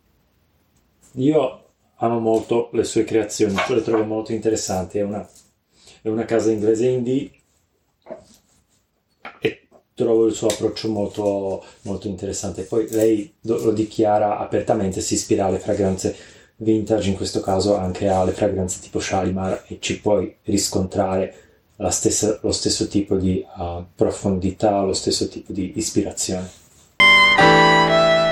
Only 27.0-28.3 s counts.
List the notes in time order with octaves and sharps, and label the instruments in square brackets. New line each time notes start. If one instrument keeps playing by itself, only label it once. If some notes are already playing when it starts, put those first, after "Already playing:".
Already playing: [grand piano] B2 G3 D4 [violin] C6
[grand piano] E3 A3 D4 G4 [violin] B5
[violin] E5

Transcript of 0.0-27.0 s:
Io amo molto le sue creazioni, le trovo molto interessanti. È una, è una casa inglese indie e trovo il suo approccio molto, molto interessante. Poi lei lo dichiara apertamente, si ispira alle fragranze vintage, in questo caso anche alle fragranze tipo Shalimar e ci puoi riscontrare stessa, lo stesso tipo di uh, profondità, lo stesso tipo di ispirazione.